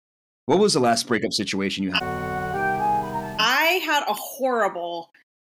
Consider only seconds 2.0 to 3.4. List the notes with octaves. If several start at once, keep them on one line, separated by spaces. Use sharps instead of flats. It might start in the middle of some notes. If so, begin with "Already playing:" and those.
Already playing: F2 D3 F#3 B3 F#4 F#5
C3 D#3 G3 B3 D#4 G4 G5
G#4 G#5
B5
A#5
A5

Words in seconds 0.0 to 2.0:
What was the last breakup situation you had?